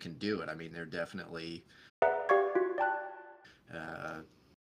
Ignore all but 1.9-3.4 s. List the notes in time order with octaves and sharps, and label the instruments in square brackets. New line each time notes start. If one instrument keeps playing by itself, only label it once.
[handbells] G#4 B4 D5 E5 F#5 A#5
G4 D5 F5 C#6 G#6
F4 F#4
D5 G5 A5 F#6